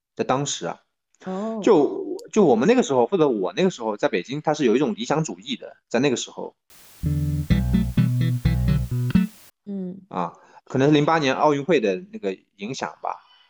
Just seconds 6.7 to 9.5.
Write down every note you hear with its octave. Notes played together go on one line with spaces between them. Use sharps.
E2 D3
B1 E3 G3
F#3 A3
B2 E3 G3
E3
B1 E3
D3 F#3
B2
F#3 A3